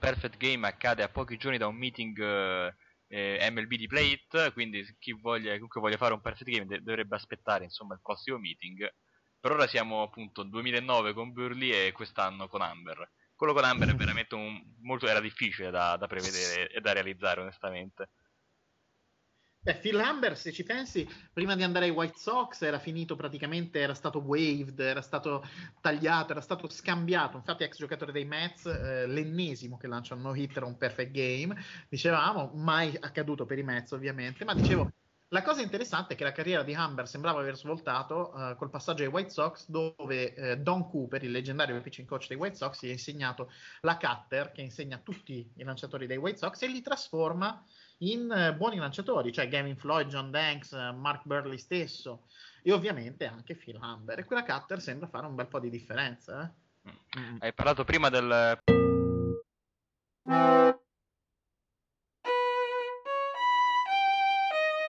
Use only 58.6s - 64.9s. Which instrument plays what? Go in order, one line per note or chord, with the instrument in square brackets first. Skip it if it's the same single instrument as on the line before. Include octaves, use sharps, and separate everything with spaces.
[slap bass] F2 A#2 C4 [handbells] A#4
[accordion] E3 C4
[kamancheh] B4
C#5
B5
G5
D#5